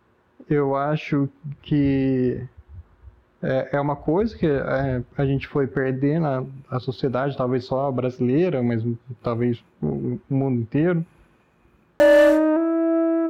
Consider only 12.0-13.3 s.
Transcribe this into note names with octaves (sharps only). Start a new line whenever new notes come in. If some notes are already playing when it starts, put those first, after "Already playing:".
Already playing: D#4 D5
E4